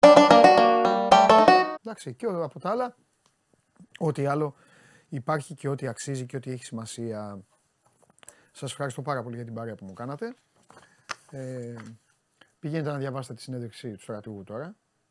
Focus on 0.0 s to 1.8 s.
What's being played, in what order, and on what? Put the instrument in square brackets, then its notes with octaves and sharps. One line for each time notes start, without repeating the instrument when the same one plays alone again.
[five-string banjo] G3 D4 D5
D4 D5
A#3 D4 A#4
F#4
A#3
G3
G3 A3 G4
A3 A4
D#4
F#4